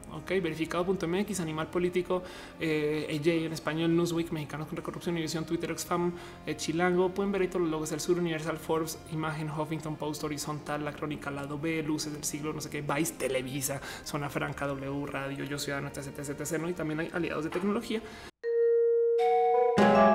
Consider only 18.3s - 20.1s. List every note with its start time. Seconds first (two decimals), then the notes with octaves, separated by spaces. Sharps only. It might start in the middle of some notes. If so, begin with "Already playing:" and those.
18.44 A#4
19.19 F#5
19.54 B4
19.78 F#3 G#3 G4 B4 C#5 F5
19.95 E5 G#5 D6